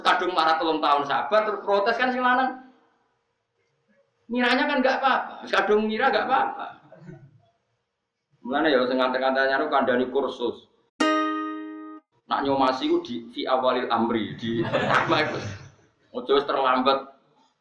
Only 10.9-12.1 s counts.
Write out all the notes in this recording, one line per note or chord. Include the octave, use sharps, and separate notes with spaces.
D#4 G#4 D#5